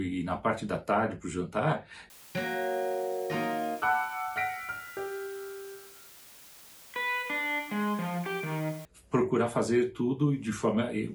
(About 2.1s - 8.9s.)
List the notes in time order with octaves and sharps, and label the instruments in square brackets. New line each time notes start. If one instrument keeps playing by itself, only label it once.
[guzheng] F#3 A#3
A#3 D#4 F4 D#5
[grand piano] F#5 A5 B5 D6 E6 F#6
F#5 F6 A#6 B6 D7
F6
G4
[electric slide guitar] B4
D4
G#3
F3
G4
D#3